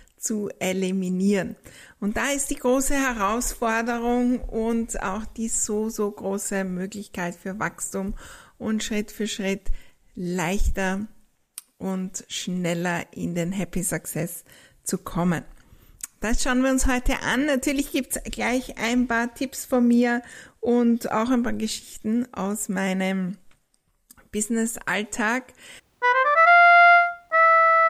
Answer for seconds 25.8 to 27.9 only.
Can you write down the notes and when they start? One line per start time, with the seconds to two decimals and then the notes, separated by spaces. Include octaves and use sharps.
26.03 B4
26.14 C5
26.25 D5
26.36 E5
26.46 F5
27.33 E5